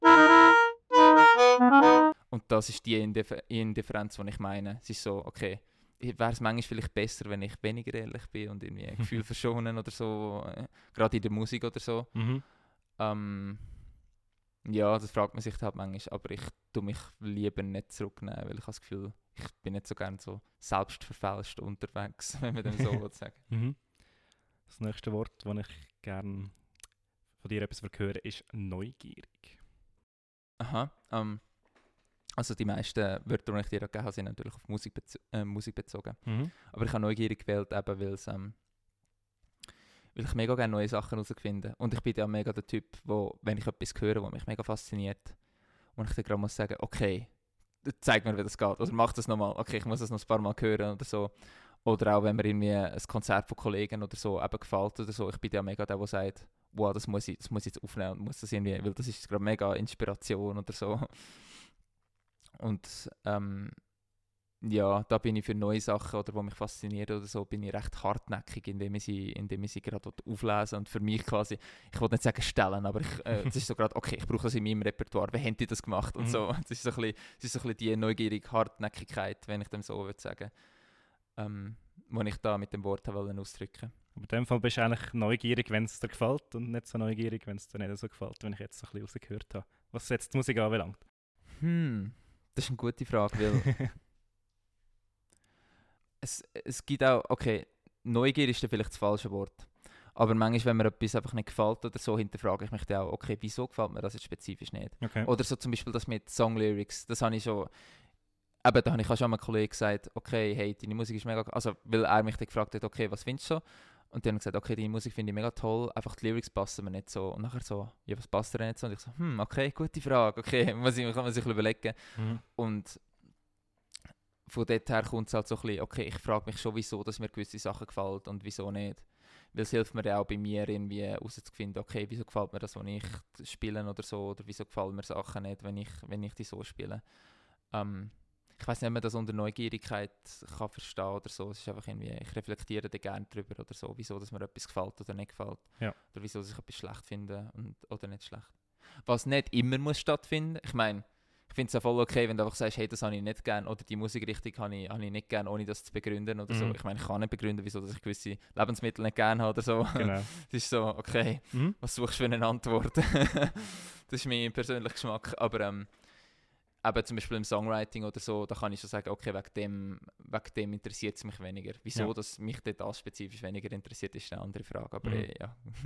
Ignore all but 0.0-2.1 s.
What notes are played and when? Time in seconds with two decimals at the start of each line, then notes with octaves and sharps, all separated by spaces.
0.05 E4 A#4
0.16 D#4
0.28 E4
0.93 D#4 B4
1.16 A#4
1.37 B3
1.60 B3
1.71 C#4
1.81 B3 D#4